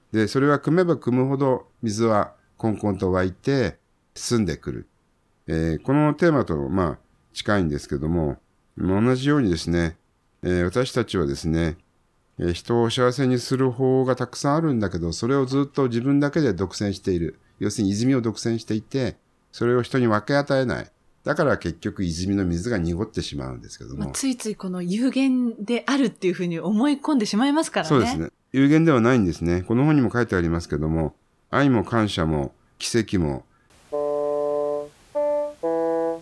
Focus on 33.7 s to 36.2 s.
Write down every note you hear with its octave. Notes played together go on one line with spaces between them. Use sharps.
D3
D4
E3